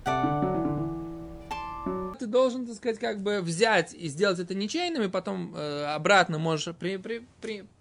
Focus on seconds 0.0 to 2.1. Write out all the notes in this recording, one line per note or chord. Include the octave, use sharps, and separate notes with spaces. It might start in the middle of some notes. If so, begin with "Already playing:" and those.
C3 A4 D5 F#5
D3
F#3
E3
D3
E3
D5 A5 C6
F#3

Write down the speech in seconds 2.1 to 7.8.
ты должен, так сказать, как бы взять и сделать это ничейным, и потом э, обратно можешь при, при, при,